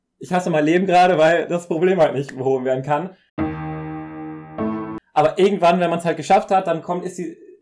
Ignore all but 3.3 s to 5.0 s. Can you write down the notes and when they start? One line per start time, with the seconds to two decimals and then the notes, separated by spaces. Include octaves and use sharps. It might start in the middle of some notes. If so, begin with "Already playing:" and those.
3.38 D#2 D#3
4.58 A2 A3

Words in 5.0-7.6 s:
Aber irgendwann, wenn man es halt geschafft hat, dann kommt, ist die,